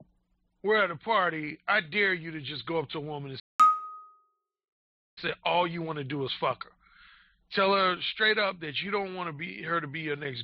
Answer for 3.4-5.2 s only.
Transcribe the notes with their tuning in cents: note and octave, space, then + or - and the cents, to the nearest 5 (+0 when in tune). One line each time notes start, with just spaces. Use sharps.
D#6 +15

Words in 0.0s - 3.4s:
we're at a party, I dare you to just go up to a woman and